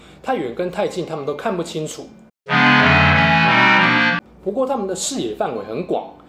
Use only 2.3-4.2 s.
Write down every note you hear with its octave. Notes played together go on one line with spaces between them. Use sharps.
C#3 F3 G#3 B3 D4
F2 D3 F#3 A3 C#4
E3 A3 C#4
B2 G3 C4 D#4
F3 A#3 D4